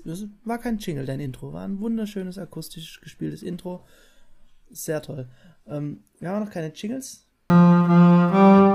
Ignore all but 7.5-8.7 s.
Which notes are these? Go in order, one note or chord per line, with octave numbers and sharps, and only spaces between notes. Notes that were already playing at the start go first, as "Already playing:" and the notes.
Already playing: F3
F3
G3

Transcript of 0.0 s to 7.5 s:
Es war kein Jingle, dein Intro. War ein wunderschönes, akustisch gespieltes Intro. Sehr toll. Ähm, wir haben noch keine Jingles.